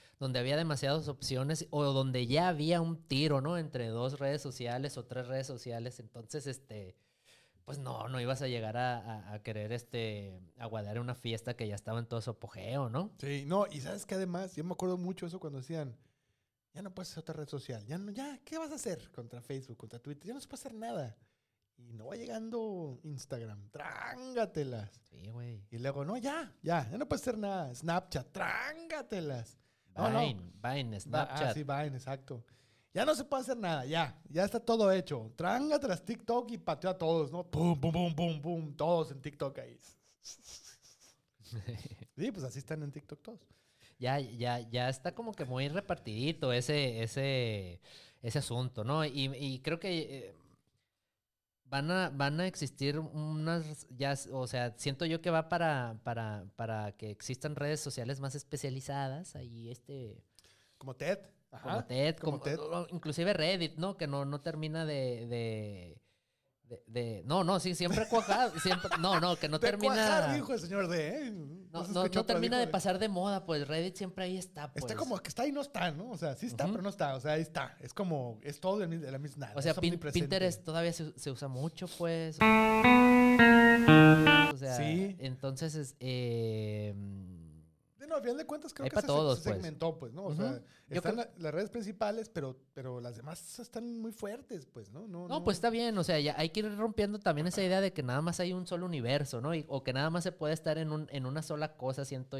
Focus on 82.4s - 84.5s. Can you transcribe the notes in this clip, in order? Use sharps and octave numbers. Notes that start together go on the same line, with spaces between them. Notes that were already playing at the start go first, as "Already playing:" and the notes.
A3
B3
A#3
D#3
D4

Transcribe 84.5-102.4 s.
O sea, Sí. entonces, es, eh, No, al final de cuentas creo Hay que se, todos, se pues. segmentó, pues, ¿no? O sea, están creo- las redes principales, pero, pero las demás están muy fuertes, pues, ¿no? No, no, pues está bien. O sea, ya hay que ir rompiendo también esa idea de que nada más hay un solo universo, ¿no? Y- o que nada más se puede estar en, un, en una sola cosa, siento